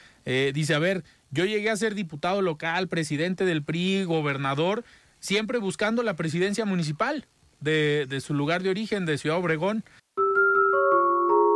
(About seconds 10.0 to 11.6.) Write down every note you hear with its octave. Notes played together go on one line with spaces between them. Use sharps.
G4 E6
G4 F6
G4 E6
C#5 C#6
F4 C#6
F4
G#4 A#5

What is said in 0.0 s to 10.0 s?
Eh, dice, a ver, yo llegué a ser diputado local, presidente del PRI, gobernador, siempre buscando la presidencia municipal de, su lugar de origen, de Ciudad Obregón,